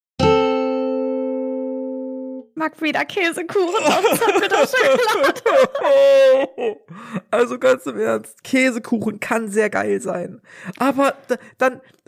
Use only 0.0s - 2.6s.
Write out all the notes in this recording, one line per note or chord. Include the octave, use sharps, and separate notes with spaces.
C4 A4